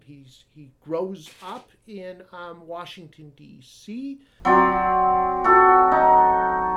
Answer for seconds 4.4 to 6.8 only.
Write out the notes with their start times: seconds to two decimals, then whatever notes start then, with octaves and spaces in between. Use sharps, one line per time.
4.45 F#3 C4 D5
5.44 F#4 A4
5.92 D#4